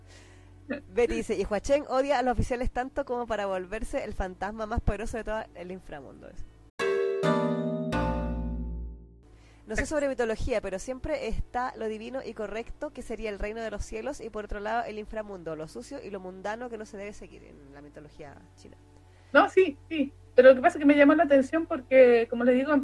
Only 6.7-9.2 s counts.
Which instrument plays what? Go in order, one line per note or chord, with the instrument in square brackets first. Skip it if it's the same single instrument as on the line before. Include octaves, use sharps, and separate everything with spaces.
[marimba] G4 A#4 [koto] C#5 E5
[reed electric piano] E3 A#3 B3 [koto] G3 D4 D5 [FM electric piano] D#5
[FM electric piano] A#1 [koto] A#2 F3 D4